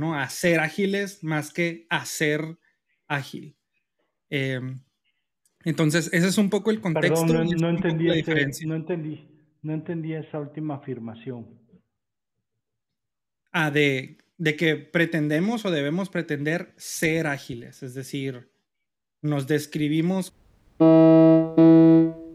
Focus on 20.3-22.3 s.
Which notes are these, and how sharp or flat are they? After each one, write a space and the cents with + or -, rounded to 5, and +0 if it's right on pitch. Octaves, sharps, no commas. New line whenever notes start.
E3 -35
E3 -20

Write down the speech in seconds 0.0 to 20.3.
¿no? A ser ágiles más que a ser ágil. Em, entonces, ese es un poco el contexto. Perdón, no, entendí no, entendí, no entendí esa última afirmación. Ah, de, que pretendemos o debemos pretender ser ágiles, es decir, nos describimos